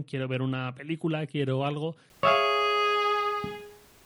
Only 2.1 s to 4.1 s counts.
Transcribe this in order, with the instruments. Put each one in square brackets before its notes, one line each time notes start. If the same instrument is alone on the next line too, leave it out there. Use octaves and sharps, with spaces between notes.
[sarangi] G#4 [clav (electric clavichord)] C#5 E5 F5 [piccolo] D#6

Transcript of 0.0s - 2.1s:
quiero ver una película, quiero algo,